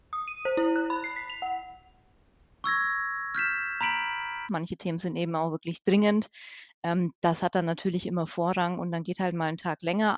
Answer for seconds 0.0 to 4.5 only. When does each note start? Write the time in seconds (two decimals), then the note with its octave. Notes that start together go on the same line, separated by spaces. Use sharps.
0.13 D#6
0.28 D#7
0.45 C5
0.57 E4
0.76 F#6
0.90 B5
1.04 C7
1.16 B6
1.30 F7
1.42 F#5
2.64 C#6 E6 G#6 A#6
3.35 F6 G6 B6 E7
3.81 A#5 B5 B6 D7 F#7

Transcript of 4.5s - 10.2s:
Manche Themen sind eben auch wirklich dringend. Ähm, das hat dann natürlich immer Vorrang und dann geht halt mal ein Tag länger,